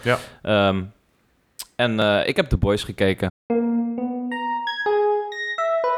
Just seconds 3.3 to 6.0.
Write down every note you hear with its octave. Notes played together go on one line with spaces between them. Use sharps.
A#3
B3
A#5
G#6
G#4
A#6
E5
B4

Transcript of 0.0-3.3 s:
Ja. Ehm, en eh, ik heb The Boys gekeken.